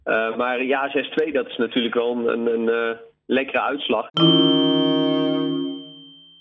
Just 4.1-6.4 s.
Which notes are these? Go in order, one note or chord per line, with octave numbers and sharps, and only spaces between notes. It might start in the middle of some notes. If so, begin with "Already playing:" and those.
D#3 E3 C#4 E4 F4 G7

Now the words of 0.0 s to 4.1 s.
maar ja, 6-2, dat is natuurlijk wel een, een, een lekkere uitslag.